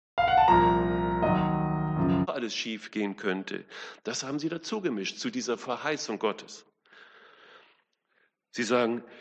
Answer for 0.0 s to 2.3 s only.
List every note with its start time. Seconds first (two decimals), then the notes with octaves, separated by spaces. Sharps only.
0.18 F5
0.28 F#5
0.37 A5
0.48 C2 A#2 F3 A#5
1.22 D#2 D#3 F#3 D#5
1.96 F#2 C#3 F3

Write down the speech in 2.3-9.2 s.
alles schief gehen könnte, das haben sie dazu gemischt zu dieser Verheißung Gottes. Sie sagen,